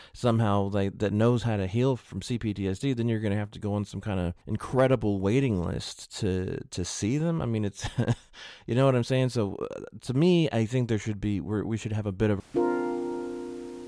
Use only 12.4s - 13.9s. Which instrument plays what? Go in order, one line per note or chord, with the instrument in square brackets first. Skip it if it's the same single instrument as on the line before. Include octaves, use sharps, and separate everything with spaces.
[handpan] C4 D4 F4 A#4